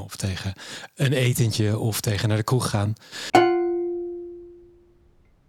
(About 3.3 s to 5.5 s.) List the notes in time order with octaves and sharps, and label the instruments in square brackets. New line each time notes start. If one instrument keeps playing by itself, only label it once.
[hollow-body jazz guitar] F4 F#5